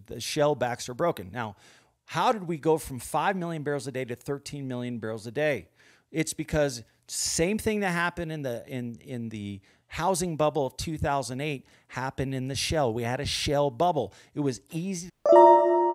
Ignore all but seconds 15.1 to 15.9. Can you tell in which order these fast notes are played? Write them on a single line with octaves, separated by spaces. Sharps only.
D5 E5 F4 A#5